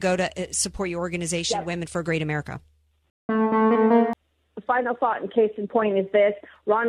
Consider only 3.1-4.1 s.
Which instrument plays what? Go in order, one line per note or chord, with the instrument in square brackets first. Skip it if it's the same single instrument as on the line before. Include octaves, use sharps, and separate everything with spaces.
[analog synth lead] A3
A3
A#3
A3
A#3